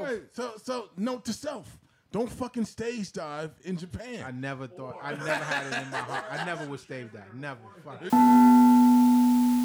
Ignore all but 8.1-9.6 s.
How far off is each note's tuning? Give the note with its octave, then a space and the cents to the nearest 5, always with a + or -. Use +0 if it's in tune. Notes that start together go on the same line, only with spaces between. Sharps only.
B3 -10 A5 +0